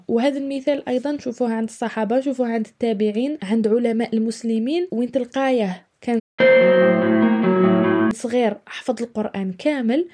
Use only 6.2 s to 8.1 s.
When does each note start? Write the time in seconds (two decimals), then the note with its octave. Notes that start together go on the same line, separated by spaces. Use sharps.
6.40 A#3 C5
6.61 F#3
6.81 A2
7.02 A2
7.22 A#3
7.43 F#3
7.63 A2
7.84 A2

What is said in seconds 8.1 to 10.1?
صغير حفظ القرآن كامل.